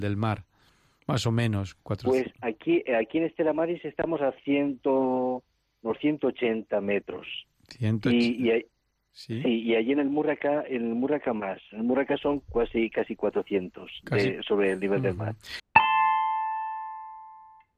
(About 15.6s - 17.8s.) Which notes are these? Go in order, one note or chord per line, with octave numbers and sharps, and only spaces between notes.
A5 C6